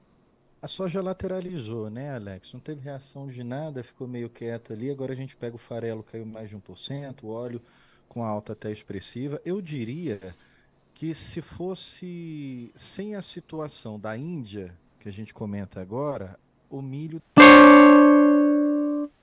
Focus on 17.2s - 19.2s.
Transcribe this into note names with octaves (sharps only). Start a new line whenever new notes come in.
D4 C5 C#5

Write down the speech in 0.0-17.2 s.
A soja lateralizou, né, Alex? Não teve reação de nada, ficou meio quieta ali. Agora a gente pega o farelo, caiu mais de 1%, o óleo com alta até expressiva. Eu diria que se fosse sem a situação da Índia, que a gente comenta agora, o milho